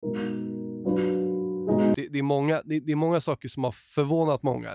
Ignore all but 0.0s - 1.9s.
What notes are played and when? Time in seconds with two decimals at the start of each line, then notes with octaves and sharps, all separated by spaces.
0.03 B2 G#3 D#4 A#4
0.84 F#3 D4 F4 B4
1.67 B2 G#3 D#4 G#4